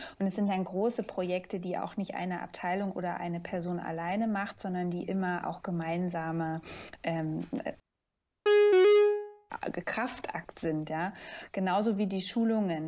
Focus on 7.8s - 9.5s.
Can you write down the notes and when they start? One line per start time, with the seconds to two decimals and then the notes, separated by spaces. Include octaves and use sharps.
8.46 G#4
8.72 F#4
8.84 G#4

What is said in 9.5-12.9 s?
Kraftakt sind. Ja? Genauso wie die Schulungen.